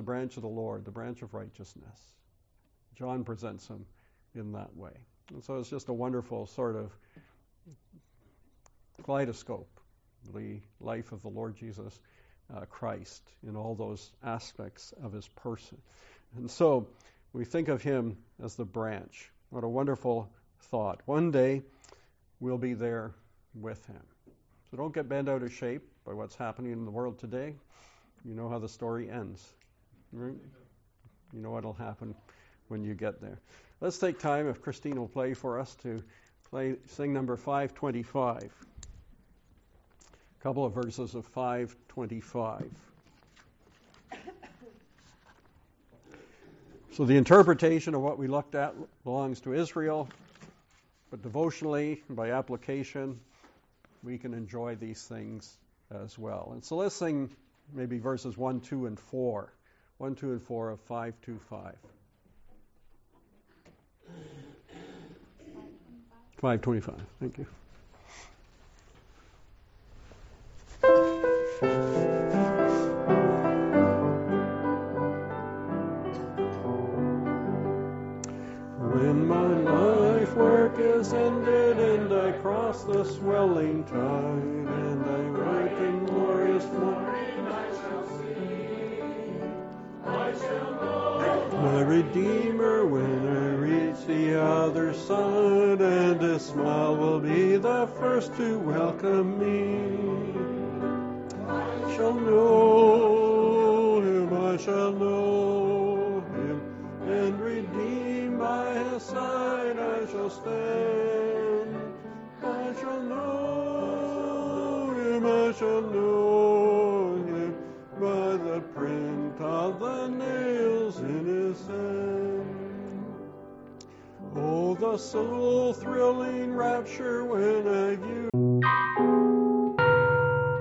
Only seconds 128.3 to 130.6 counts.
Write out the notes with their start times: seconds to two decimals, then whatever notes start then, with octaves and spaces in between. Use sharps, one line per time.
128.34 B2
128.62 B5 C6 D6 D#6 G6 A#6
128.96 B3 G4 G#4 G#5
129.78 G1 A#2 C#3 B4 A#5 F6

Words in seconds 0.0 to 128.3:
branch of the Lord, the branch of righteousness. John presents him in that way. And so it's just a wonderful sort of kaleidoscope, the life of the Lord Jesus uh, Christ in all those aspects of his person. And so we think of him as the branch. What a wonderful thought. One day we'll be there with him. So don't get bent out of shape by what's happening in the world today. You know how the story ends. Right? You know what'll happen when you get there. Let's take time, if Christine will play for us, to play sing number 525. A couple of verses of 525. So the interpretation of what we looked at belongs to Israel, but devotionally, and by application, we can enjoy these things as well. And so let's sing maybe verses 1, 2, and 4. 1, 2, and 4 of 525. 525. Thank you. When my life work is ended and the swelling tide and I write in glorious morning I shall see, I shall know my Redeemer when I reach the other side and his smile will be the first to welcome me. I shall know him, I shall know him and redeemed by his side I shall stand. I shall know him by the print of the nails in his hand. Oh, the soul thrilling rapture when I view